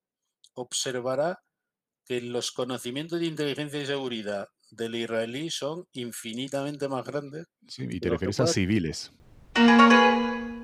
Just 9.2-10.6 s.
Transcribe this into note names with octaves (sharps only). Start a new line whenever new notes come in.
A#3 F#4 A#4
G#4 B4
A#4 C#5
G#4 B4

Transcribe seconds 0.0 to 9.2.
observará que los conocimientos de inteligencia y seguridad del israelí son infinitamente más grandes Sí, y de te refieres a civiles.